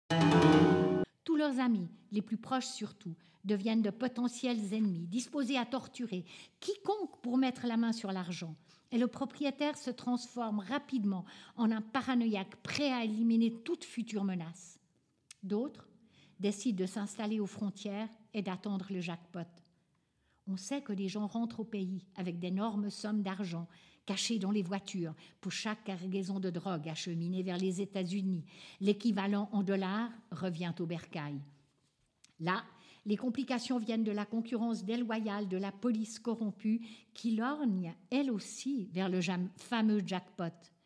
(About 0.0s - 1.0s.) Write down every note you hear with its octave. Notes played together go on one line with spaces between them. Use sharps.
E3
G2
F2
D#3
F#2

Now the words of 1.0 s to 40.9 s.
Tous leurs amis, les plus proches surtout, deviennent de potentiels ennemis, disposés à torturer quiconque pour mettre la main sur l'argent. Et le propriétaire se transforme rapidement en un paranoïaque prêt à éliminer toute future menace. D'autres décident de s'installer aux frontières et d'attendre le jackpot. On sait que les gens rentrent au pays avec d'énormes sommes d'argent cachées dans les voitures pour chaque cargaison de drogue acheminée vers les États-Unis. L'équivalent en dollars revient au bercail. Là, les complications viennent de la concurrence déloyale de la police corrompue qui lorgne, elle aussi, vers le fameux jackpot.